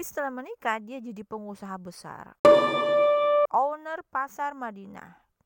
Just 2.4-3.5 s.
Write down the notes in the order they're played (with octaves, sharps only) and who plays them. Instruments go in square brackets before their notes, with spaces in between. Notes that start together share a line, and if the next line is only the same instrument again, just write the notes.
[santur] D5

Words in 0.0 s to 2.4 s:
setelah menikah dia jadi pengusaha besar,